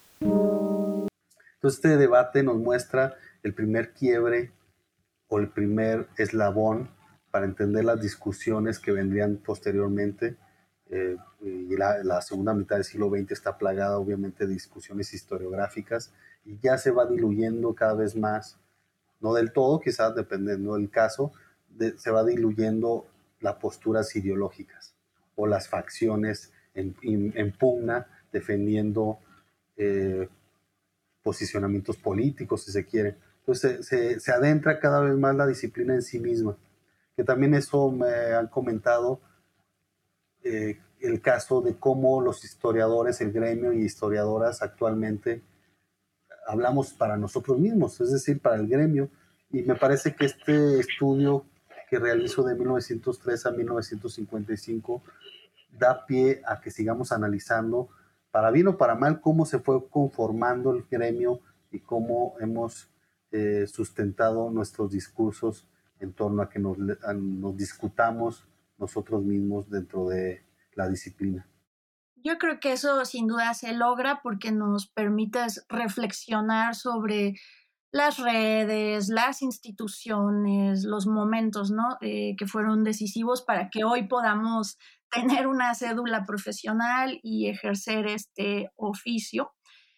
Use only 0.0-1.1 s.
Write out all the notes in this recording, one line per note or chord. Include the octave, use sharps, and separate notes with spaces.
G3 G#3 D#4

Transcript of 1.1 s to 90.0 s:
Entonces este debate nos muestra el primer quiebre o el primer eslabón para entender las discusiones que vendrían posteriormente. Eh, y la, segunda mitad del siglo XX está plagada obviamente de discusiones historiográficas y ya se va diluyendo cada vez más, no del todo, quizás dependiendo del caso, se va diluyendo las posturas ideológicas o las facciones en, pugna defendiendo eh, posicionamientos políticos, si se quiere. Entonces se, se adentra cada vez más la disciplina en sí misma que también eso me han comentado eh, el caso de cómo los historiadores, el gremio y historiadoras actualmente hablamos para nosotros mismos, es decir, para el gremio. Y me parece que este estudio que realizo de 1903 a 1955 da pie a que sigamos analizando, para bien o para mal, cómo se fue conformando el gremio y cómo hemos eh, sustentado nuestros discursos en torno a que nos, discutamos nosotros mismos dentro de la disciplina. Yo creo que eso sin duda se logra porque nos permite reflexionar sobre las redes, las instituciones, los momentos ¿no? Eh, que fueron decisivos para que hoy podamos tener una cédula profesional y ejercer este oficio.